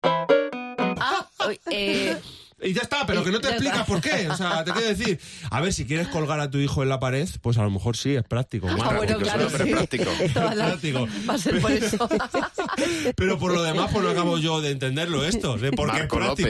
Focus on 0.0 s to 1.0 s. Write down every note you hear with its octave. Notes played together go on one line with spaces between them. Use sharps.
E3 E4 C5 E5
D4 A#4 C#5
B3
F#3 G#3 B3